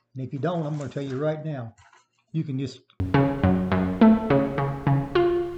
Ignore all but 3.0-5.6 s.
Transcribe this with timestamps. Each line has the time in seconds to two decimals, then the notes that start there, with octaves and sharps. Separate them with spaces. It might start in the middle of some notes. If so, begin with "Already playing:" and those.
Already playing: F#2
3.14 C#3
3.43 F#2
3.72 F#2
4.01 A3
4.30 C#3
4.58 C#3
4.87 C#3
5.15 F4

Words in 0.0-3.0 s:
And if you don't, I'm going to tell you right now. You can just